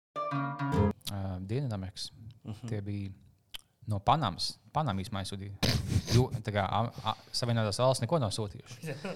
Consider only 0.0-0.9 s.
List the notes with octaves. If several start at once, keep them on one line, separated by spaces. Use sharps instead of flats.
D5
C#3 A#3
C#3
D#2 G#2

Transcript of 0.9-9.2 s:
uh, Dienvidamerikas. Uh -huh. Tie bija no Panamas. Panamijas aizsūtīja. Tā Savienotās valsts neko nav sūtījuši.